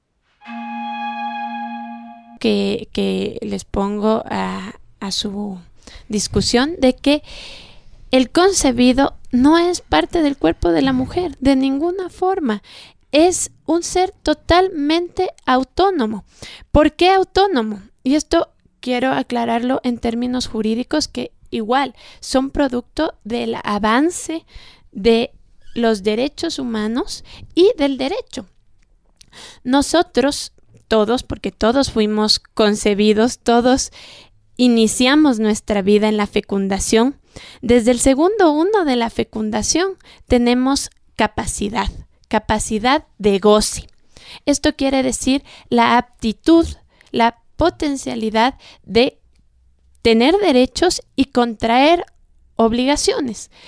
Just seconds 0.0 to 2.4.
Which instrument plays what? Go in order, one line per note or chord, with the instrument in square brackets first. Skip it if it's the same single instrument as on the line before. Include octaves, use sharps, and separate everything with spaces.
[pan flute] A#3 [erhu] G#5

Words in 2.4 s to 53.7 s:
que, que les pongo a, a su discusión de que el concebido no es parte del cuerpo de la mujer, de ninguna forma. Es un ser totalmente autónomo. ¿Por qué autónomo? Y esto quiero aclararlo en términos jurídicos que igual son producto del avance de los derechos humanos y del derecho. Nosotros, todos, porque todos fuimos concebidos, todos iniciamos nuestra vida en la fecundación, desde el segundo uno de la fecundación tenemos capacidad, capacidad de goce. Esto quiere decir la aptitud, la potencialidad de tener derechos y contraer obligaciones.